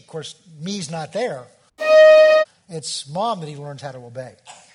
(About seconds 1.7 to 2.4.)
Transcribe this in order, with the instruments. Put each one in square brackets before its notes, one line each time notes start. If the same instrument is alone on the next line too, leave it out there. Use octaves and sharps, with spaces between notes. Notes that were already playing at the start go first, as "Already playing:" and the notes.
[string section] D#5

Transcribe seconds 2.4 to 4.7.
It's mom that he learns how to obey.